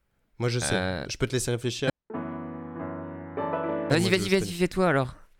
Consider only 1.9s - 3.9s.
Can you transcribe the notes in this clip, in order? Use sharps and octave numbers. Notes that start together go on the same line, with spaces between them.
A3
F#2 E3 B3
F#2 E3
F#2 E3 A4 D5
B4 E5
E4
A3 D4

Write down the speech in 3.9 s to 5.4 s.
Vas-y, vas-y, vas-y, fais-toi alors.